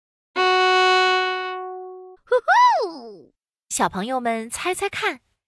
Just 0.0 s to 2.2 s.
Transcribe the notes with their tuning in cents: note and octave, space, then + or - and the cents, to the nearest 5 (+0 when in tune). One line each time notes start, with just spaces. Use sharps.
F#4 +0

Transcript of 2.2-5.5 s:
呼呼，小朋友们猜猜看，